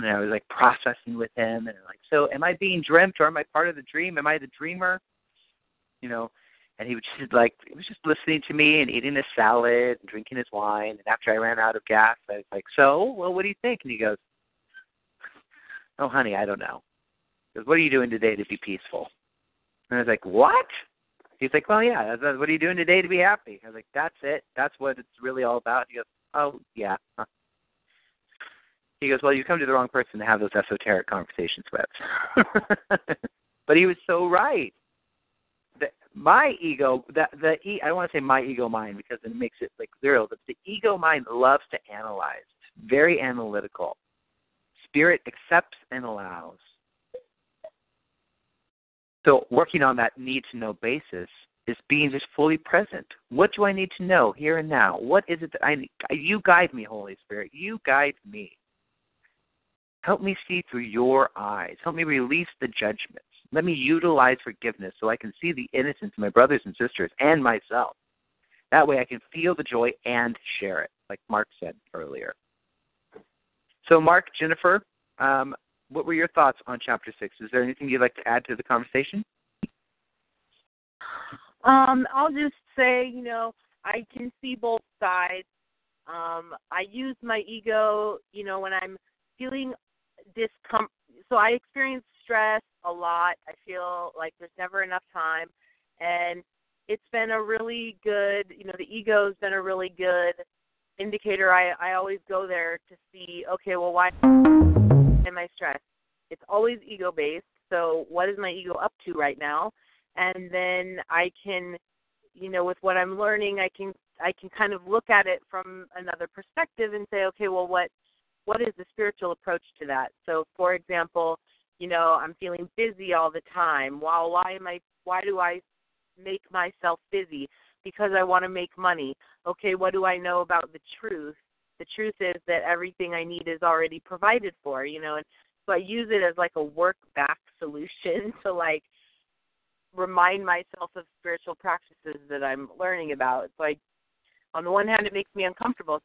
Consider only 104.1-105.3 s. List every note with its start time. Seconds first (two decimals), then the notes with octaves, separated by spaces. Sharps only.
104.23 C4
104.45 D#4
104.61 E2
104.76 G#2
104.91 C#3
105.08 G#1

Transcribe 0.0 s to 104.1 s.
and I was like processing with him and like so am I being dreamt or am I part of the dream? Am I the dreamer? You know and he was just like he was just listening to me and eating his salad and drinking his wine. And after I ran out of gas I was like so? Well what do you think? And he goes oh honey I don't know. He goes what are you doing today to be peaceful and I was like what he's like well yeah what are you doing today to be happy I was like that's it that's what it's really all about he goes oh yeah he goes, Well, you come to the wrong person to have those esoteric conversations with. but he was so right. The, my ego, the, the e, I don't want to say my ego mind because it makes it like zero, but the ego mind loves to analyze. It's very analytical. Spirit accepts and allows. So working on that need to know basis is being just fully present. What do I need to know here and now? What is it that I need? You guide me, Holy Spirit. You guide me. Help me see through your eyes. Help me release the judgments. Let me utilize forgiveness so I can see the innocence of my brothers and sisters and myself. That way I can feel the joy and share it, like Mark said earlier. So, Mark, Jennifer, um, what were your thoughts on chapter six? Is there anything you'd like to add to the conversation? Um, I'll just say, you know, I can see both sides. Um, I use my ego, you know, when I'm feeling discomfort. So I experience stress a lot. I feel like there's never enough time, and it's been a really good. You know, the ego's been a really good indicator. I I always go there to see. Okay, well, why